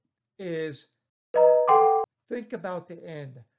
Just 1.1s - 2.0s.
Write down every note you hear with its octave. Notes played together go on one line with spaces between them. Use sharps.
B4 D#5 A#5
A4 F#5 G5 C6 D6